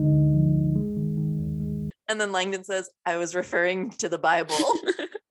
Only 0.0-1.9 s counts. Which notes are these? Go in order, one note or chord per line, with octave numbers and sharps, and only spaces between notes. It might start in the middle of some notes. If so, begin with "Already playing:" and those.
Already playing: D2 D3 G#3 D#4
D2
F3
D2
G#3
D#3
D#3
D#2
G#3